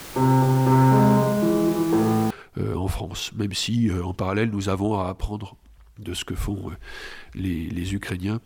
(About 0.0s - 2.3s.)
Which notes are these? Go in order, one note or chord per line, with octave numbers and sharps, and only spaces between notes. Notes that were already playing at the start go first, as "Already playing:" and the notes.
C3
C3
C3
G#3
G#3
E3
E3
A2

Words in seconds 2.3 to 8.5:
euh, en France, même si euh, en parallèle nous avons à apprendre de ce que font les, Ukrainiens